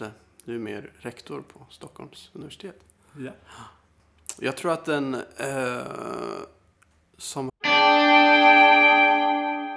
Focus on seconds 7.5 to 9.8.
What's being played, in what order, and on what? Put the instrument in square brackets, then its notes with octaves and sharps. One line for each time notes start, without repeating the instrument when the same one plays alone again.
[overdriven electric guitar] D4 [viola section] G#4 G5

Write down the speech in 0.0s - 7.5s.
det, du är mer rektor på Stockholms universitet. Ja. Jag tror att den eh, som